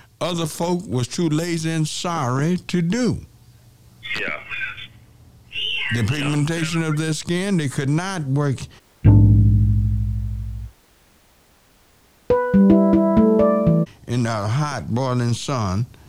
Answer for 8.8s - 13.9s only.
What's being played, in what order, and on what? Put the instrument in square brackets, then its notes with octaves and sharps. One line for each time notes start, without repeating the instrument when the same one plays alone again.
[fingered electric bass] A#1 G#2 B2 D4
[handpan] B4
G3
E4
E4
A3
D5
E3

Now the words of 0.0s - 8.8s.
other folk was too lazy and sorry to do. Yeah. The pigmentation of their skin, they could not work